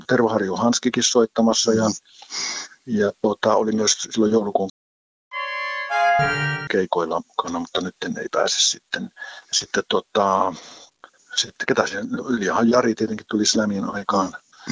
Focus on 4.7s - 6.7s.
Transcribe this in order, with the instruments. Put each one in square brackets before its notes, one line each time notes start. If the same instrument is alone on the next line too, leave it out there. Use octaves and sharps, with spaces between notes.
[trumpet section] C#5 D5 C6
[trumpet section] G#3 G#4 [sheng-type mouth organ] F5 G#5
[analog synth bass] D3 [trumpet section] G4 A#4 G5 [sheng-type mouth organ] F6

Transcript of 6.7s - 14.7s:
keikoilla mukana, mutta nyt ei pääse sitten. Ja sitten tota, sitten ketä se, Yljahan Jari tietenkin tuli Slamin aikaan